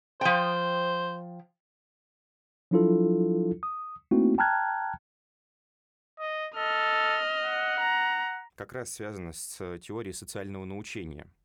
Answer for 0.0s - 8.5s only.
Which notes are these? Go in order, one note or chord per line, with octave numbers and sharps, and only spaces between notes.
F3 C5 G5
F3 F#3 D4 E4 F4 A4
D#6
A3 A#3 C4 D#4 E4 F#4
G5 A5 A#5 F6 F#6 G#6
D#5
A4 D#5 F6
F#5
A#5